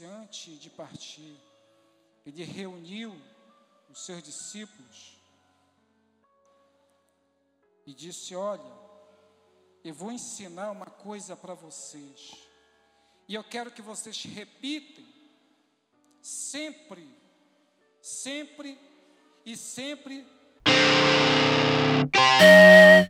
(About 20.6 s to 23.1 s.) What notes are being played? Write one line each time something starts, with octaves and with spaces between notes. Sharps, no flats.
D3 C4
G4 C5
F#2 D#5